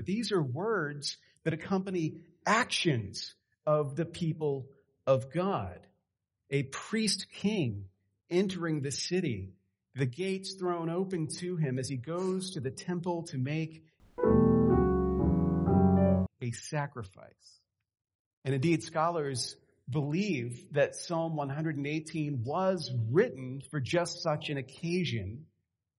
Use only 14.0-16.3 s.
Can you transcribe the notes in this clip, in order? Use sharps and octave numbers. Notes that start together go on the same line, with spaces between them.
B4
E2 B2 G3 A3 A4
G4
C#2 C#3 F#3 F#4
E2 C#3 F#3
F#2 C#3 F#3 G3 G4
D5
C#5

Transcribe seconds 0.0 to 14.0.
These are words that accompany actions of the people of God. A priest king entering the city, the gates thrown open to him as he goes to the temple to make